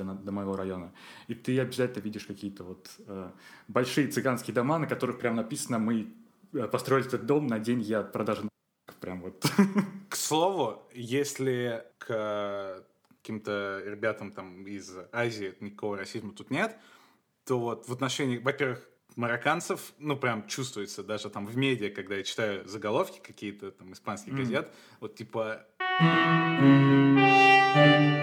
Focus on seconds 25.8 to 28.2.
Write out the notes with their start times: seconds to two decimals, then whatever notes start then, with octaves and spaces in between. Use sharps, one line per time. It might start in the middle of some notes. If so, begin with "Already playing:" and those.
Already playing: F#4
26.00 E3
26.59 C#3
27.17 G4
27.75 D3 D5